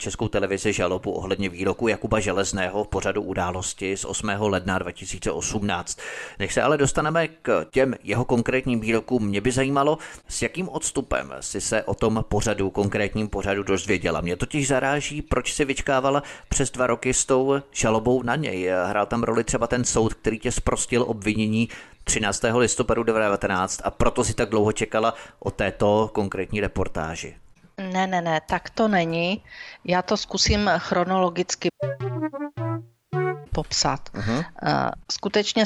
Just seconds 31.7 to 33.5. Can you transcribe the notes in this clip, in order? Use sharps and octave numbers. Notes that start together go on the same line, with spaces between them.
D5
C3
C#5
B2 G4
E4
D#4
C#4
D4
A#2 E4
D3 F#4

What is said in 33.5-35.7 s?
popsat. Uh-huh. Skutečně